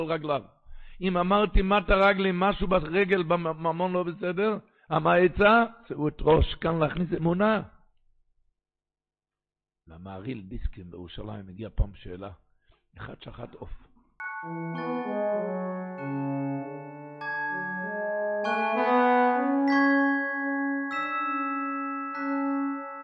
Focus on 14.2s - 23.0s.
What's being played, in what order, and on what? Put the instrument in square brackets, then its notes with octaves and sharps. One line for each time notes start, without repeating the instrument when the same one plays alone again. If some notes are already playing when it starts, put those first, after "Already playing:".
Already playing: [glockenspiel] A5 C#6 F#6 C#7
[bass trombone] E3
[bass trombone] B3 [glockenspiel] G#5 C#6 F#6 A6
[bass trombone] G#3
F#3
[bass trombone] C#3 [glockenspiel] A5 C#6 F#6 C#7 E7
[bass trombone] D3
[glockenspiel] A5 D6 G#6
[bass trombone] F#3
G#3
[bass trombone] A3 [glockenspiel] G#5 C#6 F#6
[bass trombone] B3
C#4
[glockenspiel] C#6 G#6 B6
[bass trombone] C#4
[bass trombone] D4 [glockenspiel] E6 B6 E7
[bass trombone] C#4
[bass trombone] C#4 [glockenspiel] A5 D6 F#6 B6